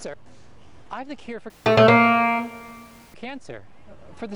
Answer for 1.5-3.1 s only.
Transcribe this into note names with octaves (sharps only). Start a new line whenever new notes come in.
A3
A3
A#3